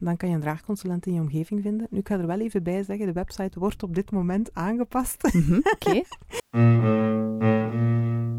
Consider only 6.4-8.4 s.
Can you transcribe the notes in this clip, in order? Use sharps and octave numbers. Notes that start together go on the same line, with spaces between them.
A#2
A2
A2
A#2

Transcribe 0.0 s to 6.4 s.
Dan kan je een draagconsulent in je omgeving vinden. Nu, ik ga er wel even bij zeggen, de website wordt op dit moment aangepast. Mhm, Oké.